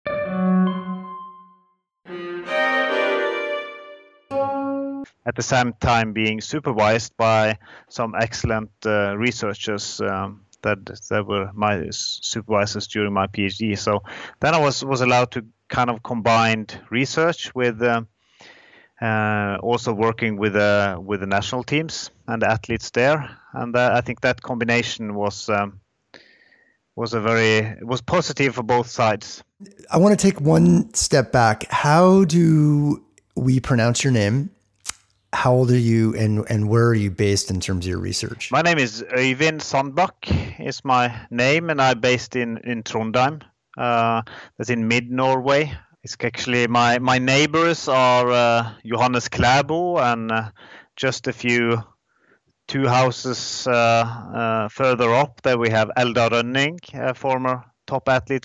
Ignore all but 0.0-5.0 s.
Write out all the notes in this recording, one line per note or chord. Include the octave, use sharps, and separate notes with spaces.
D5
F#3
C6
F3
C4 A#4 C#5 D#5 G5
D4 F4 G4 A#4 B4 D5
D5
C#4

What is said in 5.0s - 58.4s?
at the same time being supervised by some excellent uh, researchers um, that that were my supervisors during my PhD. So then I was was allowed to kind of combine research with uh, uh, also working with uh, with the national teams and the athletes there, and uh, I think that combination was. Um, was a very was positive for both sides. I want to take one step back. How do we pronounce your name? How old are you and, and where are you based in terms of your research? My name is Øyvind Sandbakk is my name and I'm based in, in Trondheim. Uh, that's in mid-Norway. It's actually my, my neighbors are uh, Johannes Klæbo and uh, just a few two houses uh, uh, further up there we have Eldar Rønning, a former top athlete